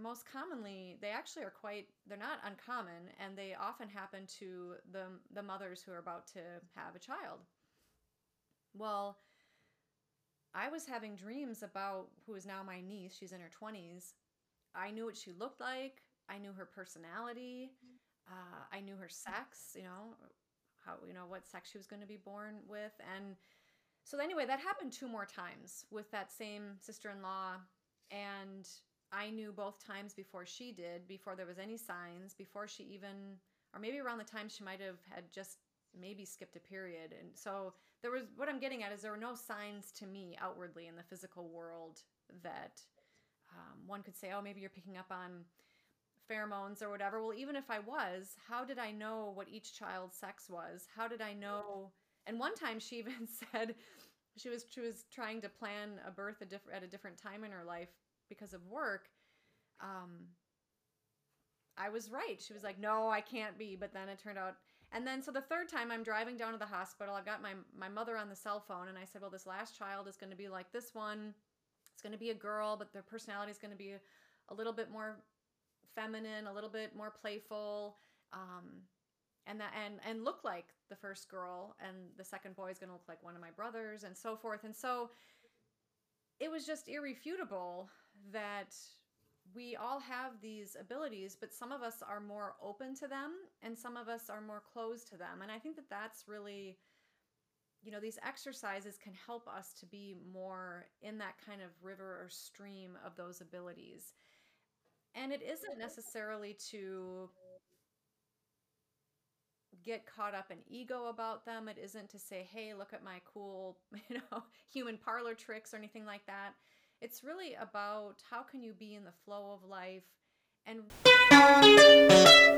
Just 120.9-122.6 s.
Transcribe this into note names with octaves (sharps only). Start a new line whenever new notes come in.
B4
C#4
G#4
D5
F#3
E5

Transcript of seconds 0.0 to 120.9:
most commonly they actually are quite they're not uncommon, and they often happen to the the mothers who are about to have a child. Well, I was having dreams about who is now my niece. She's in her 20s. I knew what she looked like. I knew her personality. Uh, I knew her sex, you know, how, you know, what sex she was going to be born with. And so, anyway, that happened two more times with that same sister in law. And I knew both times before she did, before there was any signs, before she even, or maybe around the time she might have had just maybe skipped a period. And so there was, what I'm getting at is there were no signs to me outwardly in the physical world that um, one could say, oh, maybe you're picking up on pheromones or whatever. Well, even if I was, how did I know what each child's sex was? How did I know? And one time she even said she was she was trying to plan a birth a diff- at a different time in her life because of work, um, I was right. She was like, "No, I can't be." But then it turned out, and then so the third time I'm driving down to the hospital. I've got my my mother on the cell phone, and I said, "Well, this last child is going to be like this one. It's going to be a girl, but their personality is going to be a, little bit more feminine, a little bit more playful." Um, and that and and look like the first girl and the second boy is going to look like one of my brothers and so forth and so it was just irrefutable that we all have these abilities, but some of us are more open to them and some of us are more closed to them. And I think that that's really, you know, these exercises can help us to be more in that kind of river or stream of those abilities. And it isn't necessarily to get caught up in ego about them. It isn't to say, hey, look at my cool, you know, human parlor tricks or anything like that. It's really about how can you be in the flow of life and